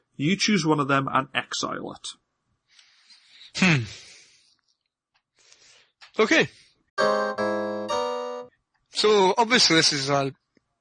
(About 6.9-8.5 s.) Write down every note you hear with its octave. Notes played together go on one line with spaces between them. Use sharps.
G#3 C4 C#4 D#4 G4
G#2 E4
B3 A#4 D5 A#5